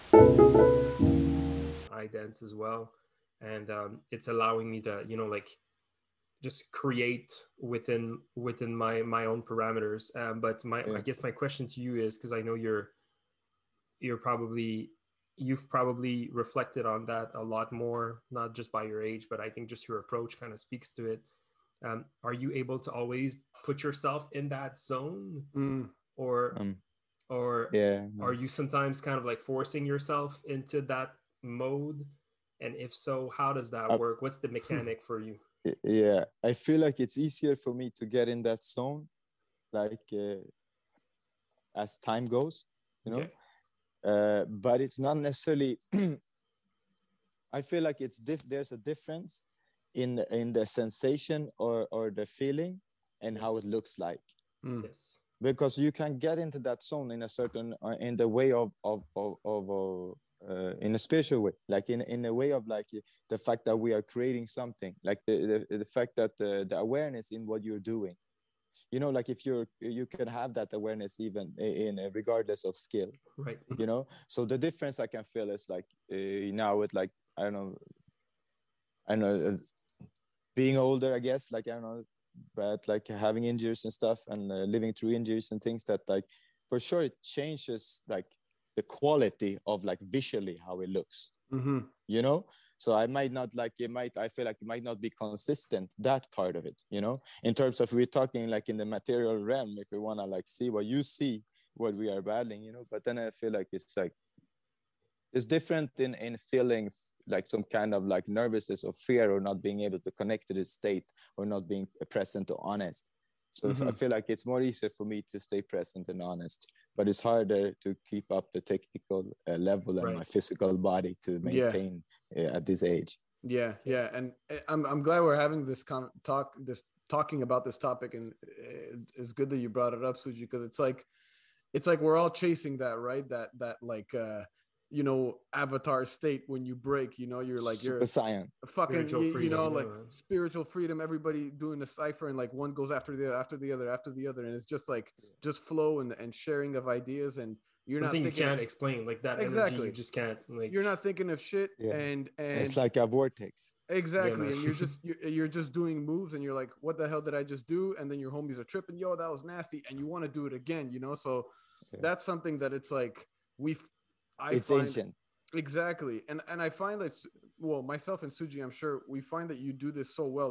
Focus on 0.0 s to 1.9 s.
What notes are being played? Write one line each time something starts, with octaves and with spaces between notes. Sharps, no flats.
A4
C#2 B2 B4
G#4
A4
B4
D#2 C#3 E3